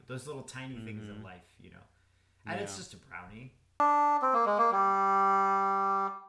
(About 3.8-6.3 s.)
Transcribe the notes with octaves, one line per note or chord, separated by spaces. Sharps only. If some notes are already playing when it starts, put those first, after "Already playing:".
Already playing: D4
C4
A#3
G#3
A#3
G3